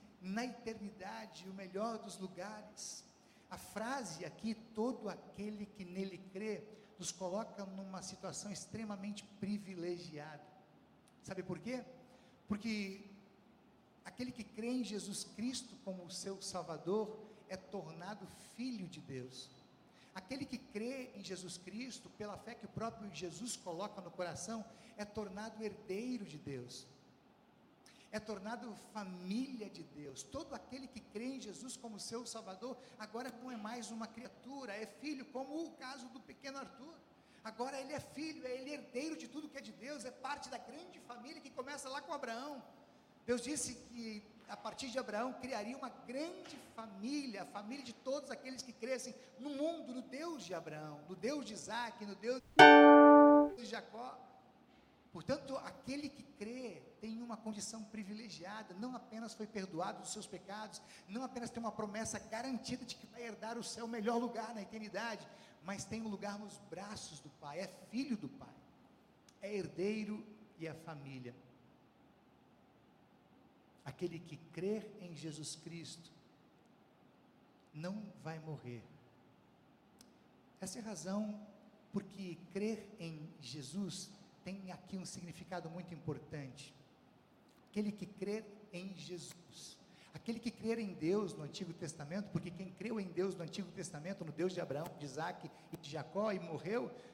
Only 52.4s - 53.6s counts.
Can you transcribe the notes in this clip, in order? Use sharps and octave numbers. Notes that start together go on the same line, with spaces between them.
D4 G4 A4 F#5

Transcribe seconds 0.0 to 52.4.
na eternidade o melhor dos lugares. A frase aqui, todo aquele que nele crê, nos coloca numa situação extremamente privilegiada. Sabe por quê? Porque aquele que crê em Jesus Cristo como o seu Salvador é tornado filho de Deus. Aquele que crê em Jesus Cristo, pela fé que o próprio Jesus coloca no coração, é tornado herdeiro de Deus. É tornado família de Deus. Todo aquele que crê em Jesus como seu Salvador, agora não é mais uma criatura, é filho, como o caso do pequeno Arthur. Agora ele é filho, é ele herdeiro de tudo que é de Deus, é parte da grande família que começa lá com Abraão. Deus disse que a partir de Abraão criaria uma grande família, a família de todos aqueles que crescem no mundo, no Deus de Abraão, no Deus de Isaac, no Deus